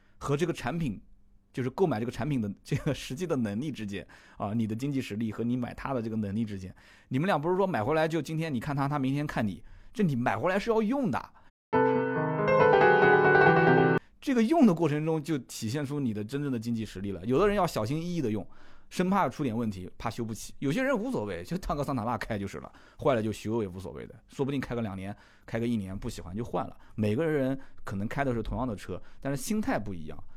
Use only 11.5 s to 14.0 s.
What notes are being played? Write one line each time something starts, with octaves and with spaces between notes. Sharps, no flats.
C3 A4 B4
C3
D#3
G#3
C5
D3 A4 B4
G4
F#3 F#4 G#4
D3 F#4 G#4
G4
D3 F#4
G4
F#4
E3 G4
F#4
C3 G4
G4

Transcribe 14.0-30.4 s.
这个用的过程中就体现出你的真正的经济实力了。有的人要小心翼翼的用，生怕出点问题，怕修不起；有些人无所谓，就当个桑塔纳开就是了，坏了就修也无所谓的，说不定开个两年，开个一年不喜欢就换了。每个人可能开的是同样的车，但是心态不一样。